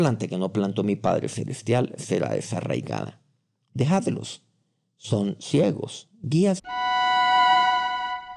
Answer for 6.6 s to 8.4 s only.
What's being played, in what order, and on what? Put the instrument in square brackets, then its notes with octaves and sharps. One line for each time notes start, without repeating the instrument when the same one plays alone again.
[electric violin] F#5 B5